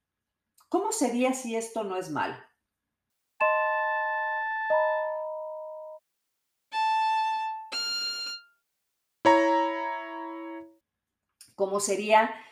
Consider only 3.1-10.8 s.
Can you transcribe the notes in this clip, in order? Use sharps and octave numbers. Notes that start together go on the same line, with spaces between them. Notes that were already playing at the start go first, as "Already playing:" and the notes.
D#5 A5 C6 E7
D#5 A#5 B5
A5
F6
E4 C#5 A#5